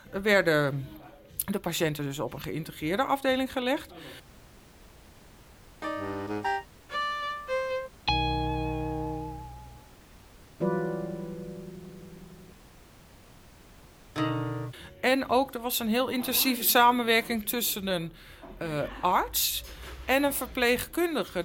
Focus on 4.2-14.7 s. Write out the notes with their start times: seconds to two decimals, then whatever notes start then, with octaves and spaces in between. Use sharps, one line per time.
5.82 D#4 D5
5.96 G2
6.28 G#2
6.44 G4 A#5
6.90 D5
7.48 C5
8.08 B1 D#3 G#5
10.60 E3 F#3 G3 F4 B4 D5
14.16 B2 D3 D#3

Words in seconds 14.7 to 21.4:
En ook er was een heel intensieve samenwerking tussen een uh, arts en een verpleegkundige.